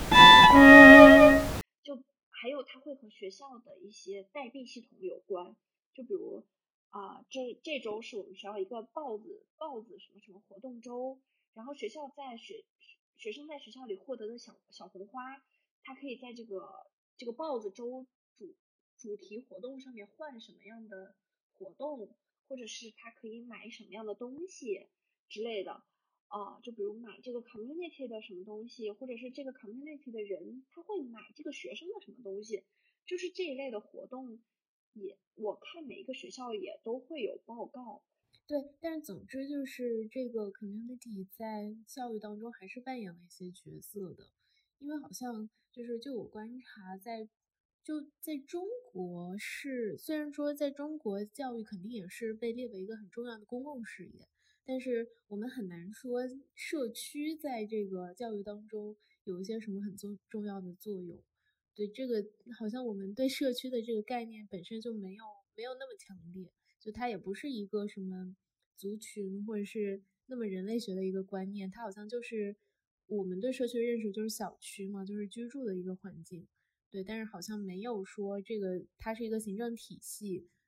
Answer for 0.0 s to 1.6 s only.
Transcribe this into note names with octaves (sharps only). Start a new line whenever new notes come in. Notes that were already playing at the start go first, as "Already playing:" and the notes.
A5 B5
C#4 D#5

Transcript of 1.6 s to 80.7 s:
就还有它会和学校的一些代币系统有关，就比如。啊，这这周是我们学校一个豹子豹子什么什么活动周，然后学校在学学生在学校里获得的小小红花，它可以在这个这个豹子周主主题活动上面换什么样的活动，或者是他可以买什么样的东西之类的 啊，就比如买这个 community 的什么东西，或者是这个 community 的人他会买这个学生的什么东西，就是这一类的活动。也，我看每一个学校也都会有报告。对，但是总之就是这个 community 在教育当中还是扮演了一些角色的，因为好像就是就我观察，在就在中国是，虽然说在中国教育肯定也是被列为一个很重要的公共事业，但是我们很难说社区在这个教育当中有一些什么很重重要的作用。对这个，好像我们对社区的这个概念本身就没有没有那么强烈，就它也不是一个什么族群或者是那么人类学的一个观念，它好像就是我们对社区的认识就是小区嘛，就是居住的一个环境。对，但是好像没有说这个它是一个行政体系，